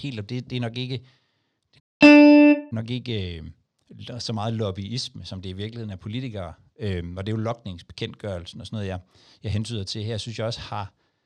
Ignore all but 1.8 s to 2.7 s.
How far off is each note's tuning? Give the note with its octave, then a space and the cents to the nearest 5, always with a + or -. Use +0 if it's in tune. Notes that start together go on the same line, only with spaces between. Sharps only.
D4 +5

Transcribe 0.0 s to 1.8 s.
helt, og det, det er nok ikke, det